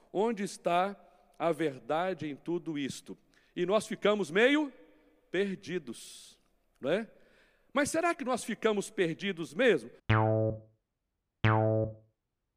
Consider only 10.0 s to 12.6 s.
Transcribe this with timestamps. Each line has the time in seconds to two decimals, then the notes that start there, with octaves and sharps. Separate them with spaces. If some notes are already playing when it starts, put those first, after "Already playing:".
10.10 A2
11.44 A2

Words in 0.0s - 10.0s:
onde está a verdade em tudo isto? E nós ficamos meio perdidos, não é? Mas será que nós ficamos perdidos mesmo?